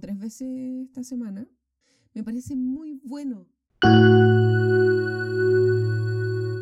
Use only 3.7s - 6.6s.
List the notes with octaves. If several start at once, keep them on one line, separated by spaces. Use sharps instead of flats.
A2 F#4 F#6